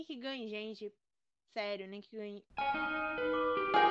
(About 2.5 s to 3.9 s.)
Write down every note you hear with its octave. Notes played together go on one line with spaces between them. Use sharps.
C#5 G#5 F6
D#4
B4
D6
G4
F4 G#4 A#4 G5